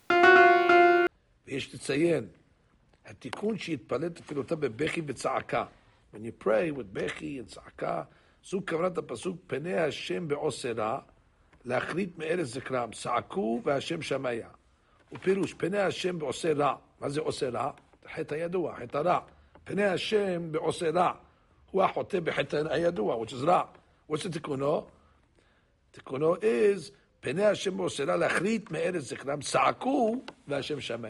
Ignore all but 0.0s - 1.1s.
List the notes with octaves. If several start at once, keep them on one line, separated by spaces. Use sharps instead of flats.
F4
F#4
F4
F4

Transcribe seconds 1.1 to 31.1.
ויש לציין, התיקון שהתפלל תפילותיו בבכי וצעקה. When you pray with בכי and צעקה, זו כוונת הפסוק, פני השם בעושה רע, להחליט מארץ זכרם, צעקו והשם שמע. ופירוש, פני השם בעושה רע. מה זה עושה רע? חטא הידוע, חטא רע. פני השם בעושה רע. הוא החוטא בחטא הידוע, which is רע. what's the תיקונו? תיקונו is, פני השם רע, להחליט מארץ זכרם, צעקו והשם שמע.